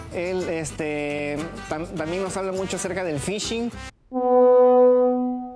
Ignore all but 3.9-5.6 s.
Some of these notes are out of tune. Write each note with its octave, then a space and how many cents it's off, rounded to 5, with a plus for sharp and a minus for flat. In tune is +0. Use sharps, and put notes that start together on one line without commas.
B3 +20